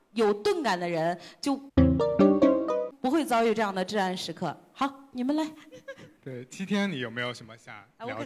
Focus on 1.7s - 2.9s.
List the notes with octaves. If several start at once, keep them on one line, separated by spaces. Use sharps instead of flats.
E2 G#2 C#3 E3 C4 C#4
A#4 D5
G3 D4 D#4 G4 C#5 D5
C#4 D#4 E4 C5 C#5
B4 D#5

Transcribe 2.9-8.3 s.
不会遭遇这样的至暗时刻。好，你们来。对，七天你有没有什么想哎我可？